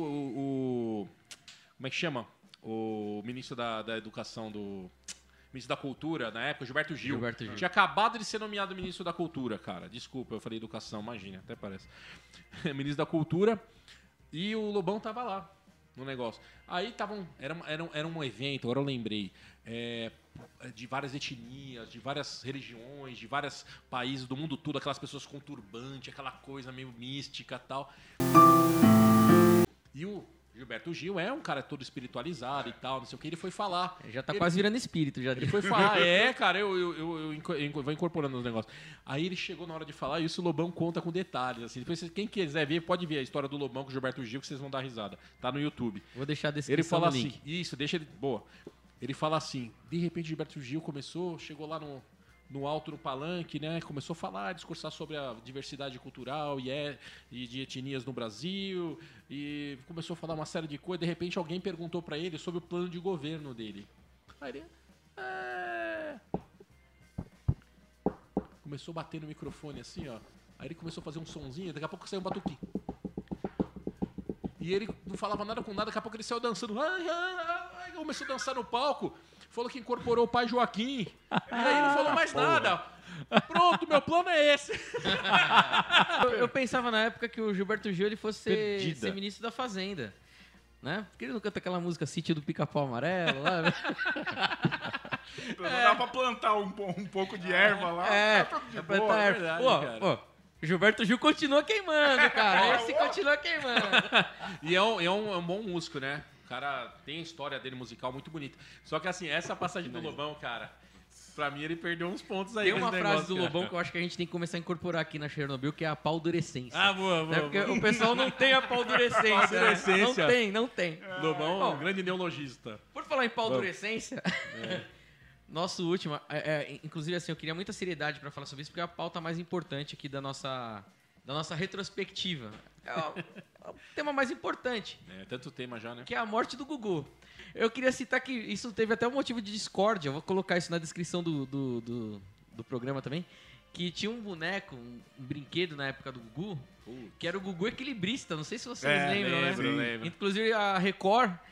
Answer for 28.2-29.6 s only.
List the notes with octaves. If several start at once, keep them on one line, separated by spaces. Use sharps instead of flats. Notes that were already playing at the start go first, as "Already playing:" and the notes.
Already playing: C3 F3
E3 D6
A2
F3